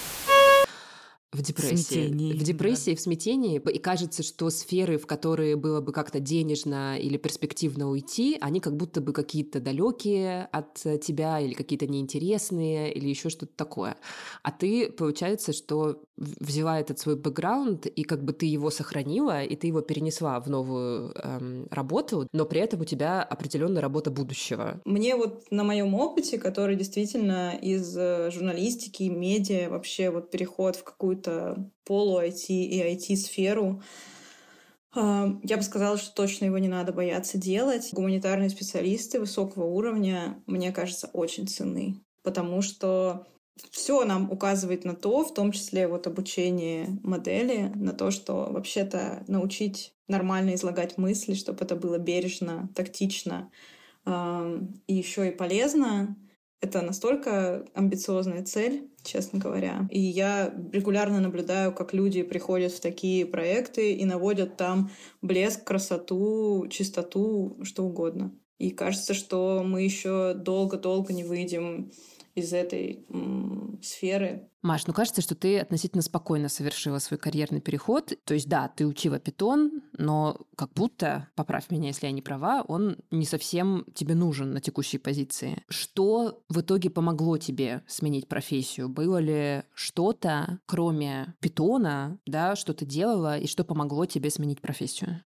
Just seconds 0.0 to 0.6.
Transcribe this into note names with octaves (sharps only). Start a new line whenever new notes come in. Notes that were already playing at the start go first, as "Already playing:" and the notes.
C#5